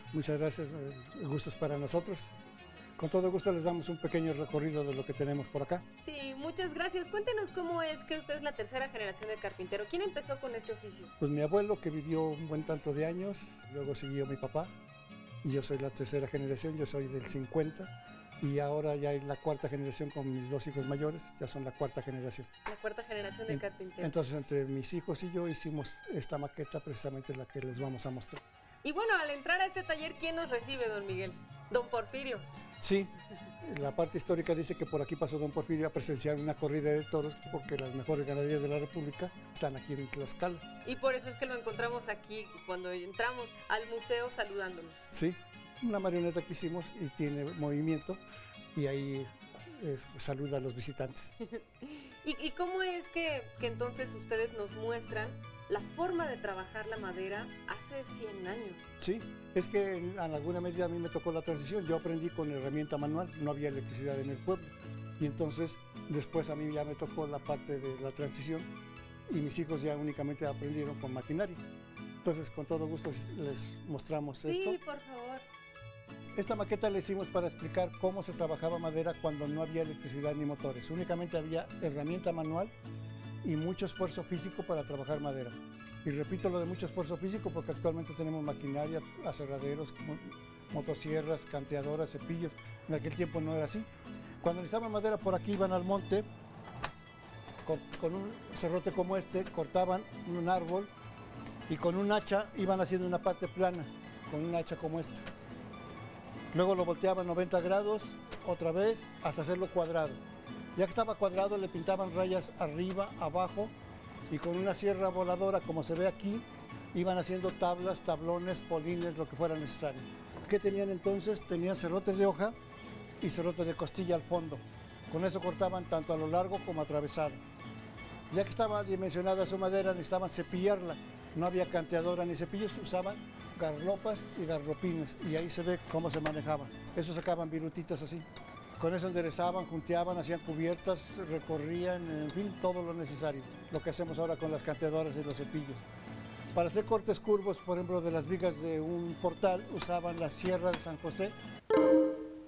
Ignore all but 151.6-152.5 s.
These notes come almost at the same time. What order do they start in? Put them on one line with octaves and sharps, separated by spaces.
A4 C5 D#4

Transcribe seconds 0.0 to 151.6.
Muchas gracias, el gusto es para nosotros. Con todo gusto les damos un pequeño recorrido de lo que tenemos por acá. Sí, muchas gracias. Cuéntenos cómo es que usted es la tercera generación de carpintero. ¿Quién empezó con este oficio? Pues mi abuelo que vivió un buen tanto de años, luego siguió mi papá y yo soy la tercera generación, yo soy del 50 y ahora ya hay la cuarta generación con mis dos hijos mayores, ya son la cuarta generación. La cuarta generación de carpintero. Entonces entre mis hijos y yo hicimos esta maqueta precisamente la que les vamos a mostrar. Y bueno, al entrar a este taller, ¿quién nos recibe, don Miguel? Don Porfirio. Sí, la parte histórica dice que por aquí pasó don Porfirio a presenciar una corrida de toros porque las mejores ganaderías de la República están aquí en Tlaxcala. Y por eso es que lo encontramos aquí cuando entramos al museo saludándonos. Sí, una marioneta que hicimos y tiene movimiento y ahí eh, saluda a los visitantes. ¿Y, cómo es que, que, entonces ustedes nos muestran la forma de trabajar la madera hace 100 años? Sí, es que en alguna medida a mí me tocó la transición. Yo aprendí con herramienta manual, no había electricidad en el pueblo. Y entonces después a mí ya me tocó la parte de la transición y mis hijos ya únicamente aprendieron con maquinaria. Entonces con todo gusto les mostramos esto. Sí, por favor. Esta maqueta la hicimos para explicar cómo se trabajaba madera cuando no había electricidad ni motores. Únicamente había herramienta manual y mucho esfuerzo físico para trabajar madera. Y repito lo de mucho esfuerzo físico porque actualmente tenemos maquinaria, aserraderos, motosierras, canteadoras, cepillos. En aquel tiempo no era así. Cuando necesitaban madera por aquí iban al monte con, con un cerrote como este, cortaban un árbol y con un hacha iban haciendo una parte plana, con un hacha como esta. Luego lo volteaban 90 grados, otra vez, hasta hacerlo cuadrado. Ya que estaba cuadrado, le pintaban rayas arriba, abajo, y con una sierra voladora, como se ve aquí, iban haciendo tablas, tablones, polines, lo que fuera necesario. ¿Qué tenían entonces? Tenían cerrotes de hoja y cerrotes de costilla al fondo. Con eso cortaban tanto a lo largo como atravesado. Ya que estaba dimensionada su madera, necesitaban cepillarla. No había canteadora ni cepillos, usaban garlopas y garropines y ahí se ve cómo se manejaba. Eso sacaban virutitas así. Con eso enderezaban, junteaban, hacían cubiertas, recorrían, en fin, todo lo necesario. Lo que hacemos ahora con las canteadoras y los cepillos. Para hacer cortes curvos, por ejemplo, de las vigas de un portal, usaban la sierra de San José